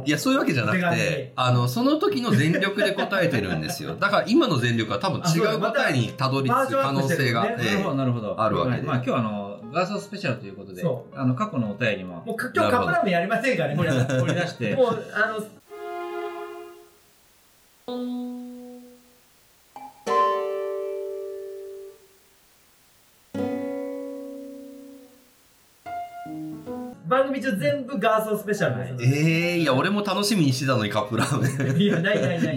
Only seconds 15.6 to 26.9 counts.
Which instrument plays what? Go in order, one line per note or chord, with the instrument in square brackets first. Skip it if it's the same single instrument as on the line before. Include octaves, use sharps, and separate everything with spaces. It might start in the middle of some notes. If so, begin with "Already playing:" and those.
[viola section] F4 G#4
[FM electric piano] B3
[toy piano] G#5
[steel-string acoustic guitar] G4 A4 D5 [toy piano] A#4 F#5 C6
[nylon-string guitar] B3 C#4
[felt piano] F5
D#3
A3
B3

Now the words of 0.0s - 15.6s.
い。いや、そういうわけじゃなく手紙て、あの、その時の全力で答えてるんですよ。だから今の全力は多分違う答えにたどり着く可能性が、バージョンアップしてるねえなるほど、なるほど。あるわけではいまあ今日はあの、ガーソースペシャルということで、そあの、過去のお便りももうか今日カップラーメンやりませんからね、これ。掘り出して、もう、あの、